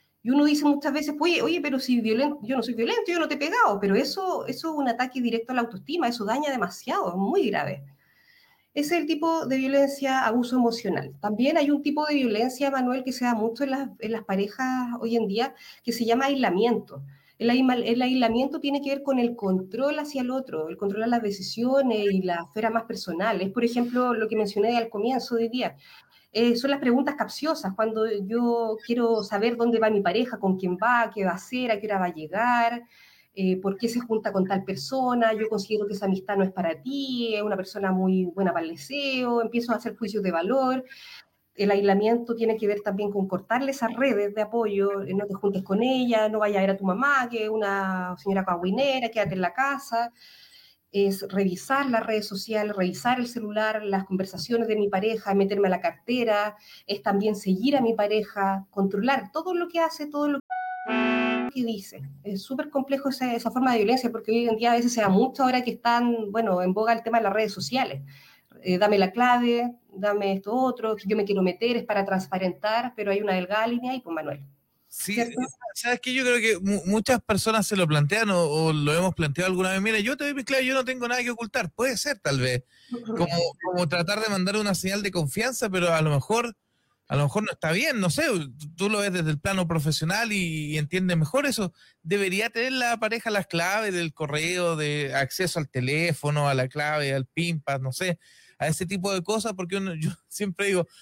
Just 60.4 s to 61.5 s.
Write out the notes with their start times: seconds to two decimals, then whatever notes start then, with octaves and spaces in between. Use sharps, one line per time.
60.50 F#5
60.88 A3 B3 F#4 G#4